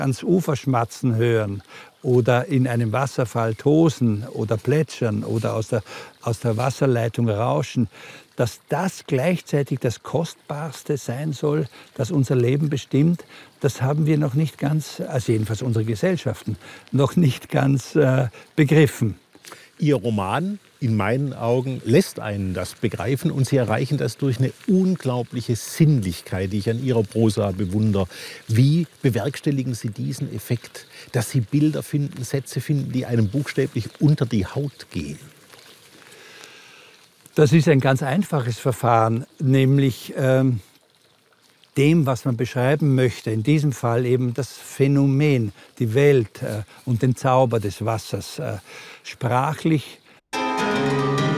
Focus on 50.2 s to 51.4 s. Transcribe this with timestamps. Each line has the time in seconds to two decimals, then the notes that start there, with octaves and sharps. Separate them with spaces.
50.33 C4 E4 G#4 C5 G5 A5
50.57 G#3 A#3 B3 C5 D#5
50.71 C#3 C4
50.86 D#5 B5
50.99 G4
51.18 D#3 G3 G#3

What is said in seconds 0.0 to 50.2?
ans Ufer schmatzen hören oder in einem Wasserfall tosen oder plätschern oder aus der, aus der Wasserleitung rauschen, dass das gleichzeitig das Kostbarste sein soll, das unser Leben bestimmt, das haben wir noch nicht ganz, also jedenfalls unsere Gesellschaften, noch nicht ganz äh, begriffen. Ihr Roman in meinen Augen lässt einen das begreifen und Sie erreichen das durch eine unglaubliche Sinnlichkeit, die ich an Ihrer Prosa bewundere. Wie bewerkstelligen Sie diesen Effekt, dass Sie Bilder finden, Sätze finden, die einem buchstäblich unter die Haut gehen? Das ist ein ganz einfaches Verfahren, nämlich ähm, dem, was man beschreiben möchte, in diesem Fall eben das Phänomen, die Welt äh, und den Zauber des Wassers, äh, sprachlich